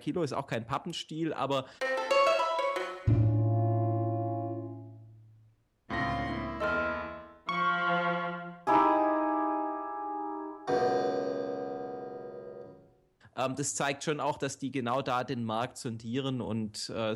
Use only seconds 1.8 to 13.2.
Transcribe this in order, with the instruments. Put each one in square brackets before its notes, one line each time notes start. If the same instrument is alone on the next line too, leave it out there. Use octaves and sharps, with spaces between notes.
[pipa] C4
A4
C#5
E5
B5
C#5
F#3
[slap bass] A2 D4 [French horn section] C#4 E4 F4
[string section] C#2 D3 C6 [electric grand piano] A2 C4 A#6 [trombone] F4
[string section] A#3 [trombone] E4
[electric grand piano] E2 A4 E6 [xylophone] D#5 C6 F6
[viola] F3 [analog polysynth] C#6
[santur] D#4 E4 G4 G#4
[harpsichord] C#2 F#2 B2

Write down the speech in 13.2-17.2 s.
ähm, das zeigt schon auch, dass die genau da den Markt sondieren und äh,